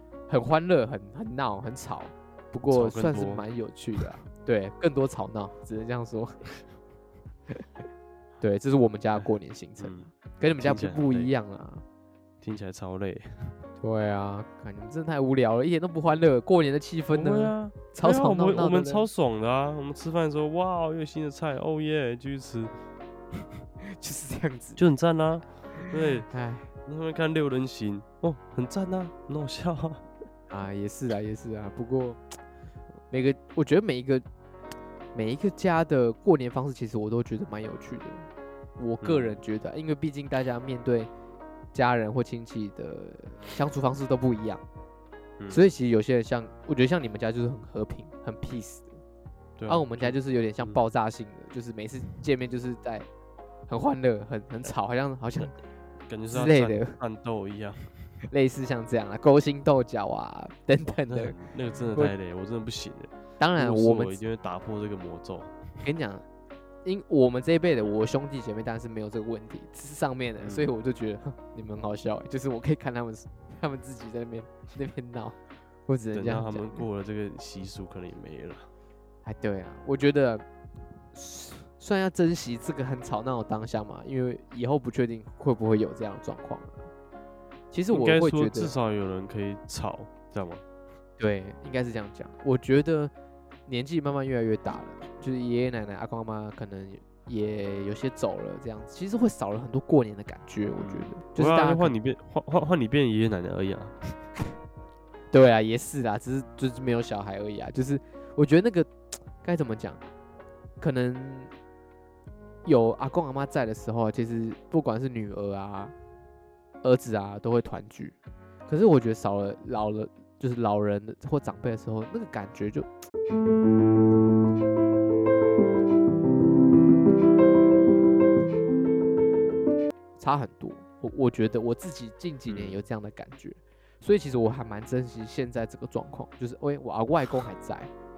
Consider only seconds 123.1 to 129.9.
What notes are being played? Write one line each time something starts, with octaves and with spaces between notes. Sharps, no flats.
A4
A3
A3
A2
A2
A3
A3
A2
E4
C5
E4
C5
A4
C5
A4
G3
E4
E4
E3
C3
E3
C4
E3
E3
G3
E4
C5
E4
C5
G3
E4
C5
E3
A4
C4
A4
A4
A4
A4
A4
D4